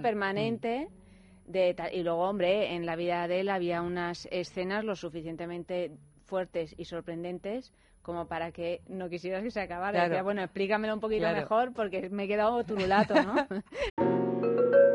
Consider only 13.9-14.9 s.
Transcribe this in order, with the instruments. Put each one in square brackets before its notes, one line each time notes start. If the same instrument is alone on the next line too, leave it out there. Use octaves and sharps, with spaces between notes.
[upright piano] C3 F3 A#3 C#4 F#4 [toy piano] E4
[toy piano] A#4
B4
B4 C#5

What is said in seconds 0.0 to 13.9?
permanente. De y luego, hombre, en la vida de él había unas escenas lo suficientemente fuertes y sorprendentes como para que no quisieras que se acabara. Claro. Decía, bueno, explícamelo un poquito Claro. mejor porque me he quedado turulato, ¿no?